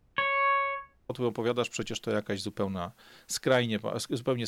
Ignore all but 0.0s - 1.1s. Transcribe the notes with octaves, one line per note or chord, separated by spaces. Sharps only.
C#5